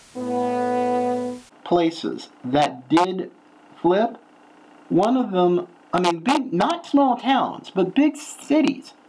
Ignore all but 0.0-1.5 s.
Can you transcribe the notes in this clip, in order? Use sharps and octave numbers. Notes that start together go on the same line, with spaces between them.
A2 B3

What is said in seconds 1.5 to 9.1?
places that did flip, one of them, I mean, big, not small towns, but big cities,